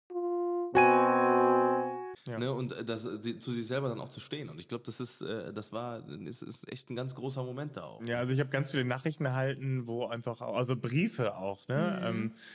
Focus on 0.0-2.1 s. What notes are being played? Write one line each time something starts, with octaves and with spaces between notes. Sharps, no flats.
F4
B2 C4 F#4 G#5 D#7